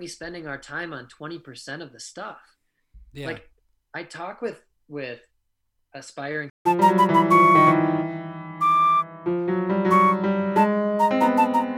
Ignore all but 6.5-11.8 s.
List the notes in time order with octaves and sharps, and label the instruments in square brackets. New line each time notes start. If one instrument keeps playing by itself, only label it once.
[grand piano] F3 [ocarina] A5
[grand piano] G3 [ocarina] A#5
[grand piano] F#3
[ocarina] B5
[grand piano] E3
[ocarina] B5
[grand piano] F3 [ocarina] C#6
[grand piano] E3
D#3
E3
[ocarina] D6
[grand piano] F3
F#3
G3
F#3
[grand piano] G3 [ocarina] C#6
[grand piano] G3
[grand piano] G#3 [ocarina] A5
[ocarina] A#5
[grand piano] C4
[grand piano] B3 [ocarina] A#5
[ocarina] A5
A#5